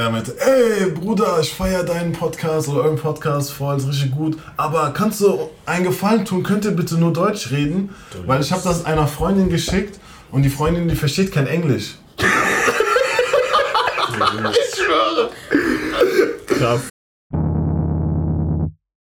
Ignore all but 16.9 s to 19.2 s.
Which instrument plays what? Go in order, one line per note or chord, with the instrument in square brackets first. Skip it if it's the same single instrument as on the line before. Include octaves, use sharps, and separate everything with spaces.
[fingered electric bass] G1 E2 D#3